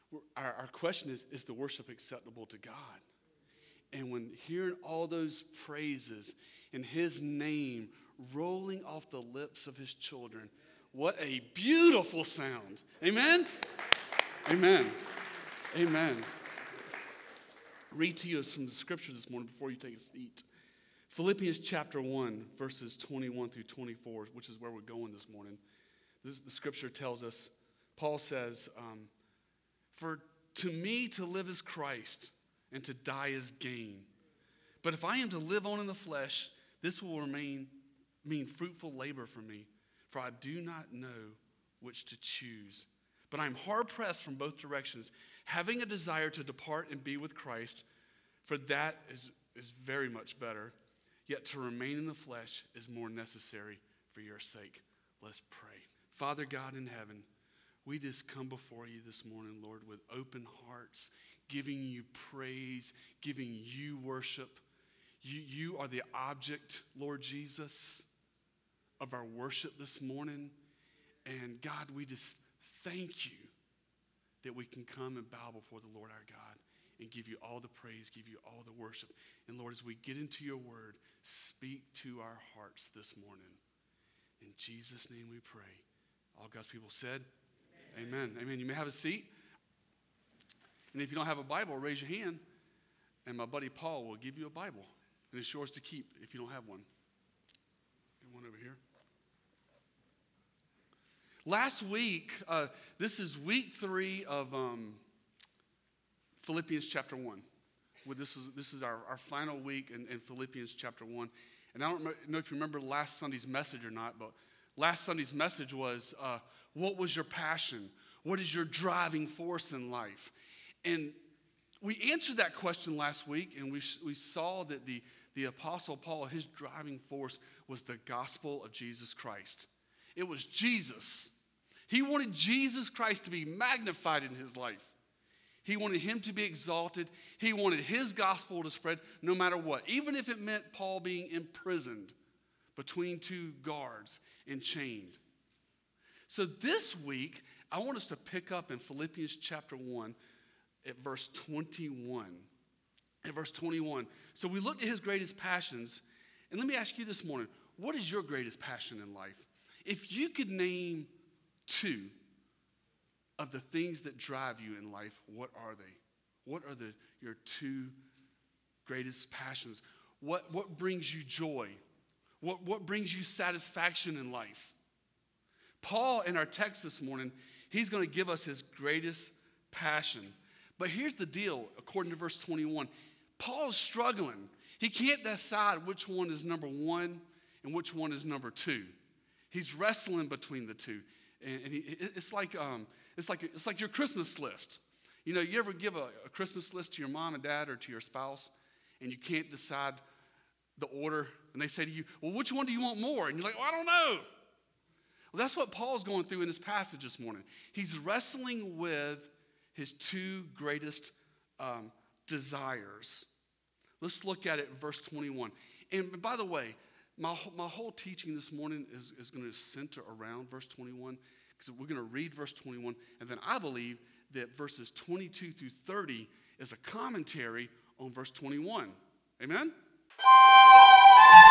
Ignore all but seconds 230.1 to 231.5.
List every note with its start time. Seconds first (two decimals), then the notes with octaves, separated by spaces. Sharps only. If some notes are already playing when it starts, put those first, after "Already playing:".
230.25 G5 C6
230.73 C6
230.78 B5
231.20 A5 C6